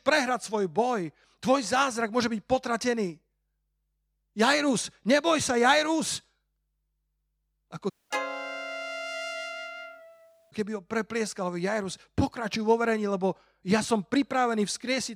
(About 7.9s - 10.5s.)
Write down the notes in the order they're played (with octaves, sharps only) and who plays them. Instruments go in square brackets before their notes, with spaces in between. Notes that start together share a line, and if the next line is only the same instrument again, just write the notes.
[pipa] C#4 G#4 C5 [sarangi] E5 [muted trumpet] F5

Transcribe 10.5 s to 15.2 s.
keby ho preplieskal, Jairus, pokračuj vo verení, lebo ja som pripravený vzkriesiť